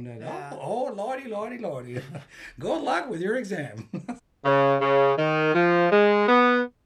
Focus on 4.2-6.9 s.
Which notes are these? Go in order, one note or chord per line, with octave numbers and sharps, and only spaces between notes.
C#3
C#3
D#3
F3
G#3
B3